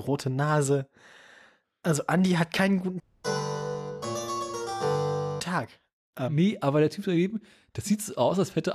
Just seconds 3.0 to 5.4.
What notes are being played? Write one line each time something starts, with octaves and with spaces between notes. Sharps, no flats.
G2 D3 B4
A#2 C#5
D5
C#5
C#5
A#4
G4
G2 D3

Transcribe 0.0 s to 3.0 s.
rote Nase. Also Andi hat keinen guten